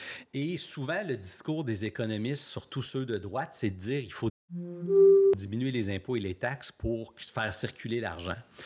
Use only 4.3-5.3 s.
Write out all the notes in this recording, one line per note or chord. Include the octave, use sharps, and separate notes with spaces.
F3
G4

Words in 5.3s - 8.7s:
diminuer les impôts et les taxes pour faire circuler l'argent.